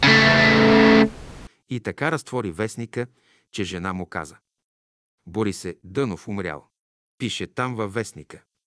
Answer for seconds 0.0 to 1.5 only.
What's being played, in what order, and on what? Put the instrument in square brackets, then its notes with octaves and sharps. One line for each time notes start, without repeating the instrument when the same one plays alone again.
[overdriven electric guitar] C#3 A3